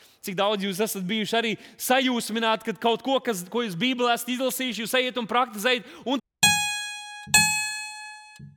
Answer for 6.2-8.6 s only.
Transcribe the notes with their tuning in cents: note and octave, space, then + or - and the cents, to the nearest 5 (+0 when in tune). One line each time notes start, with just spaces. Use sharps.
G#5 +0
G#5 +40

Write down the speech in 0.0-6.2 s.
Cik daudz jūs esat bijuši arī sajūsmināti, kad kaut ko, kas, ko jūs Bībelē esat izlasījuši, jūs ejat un praktizējat, un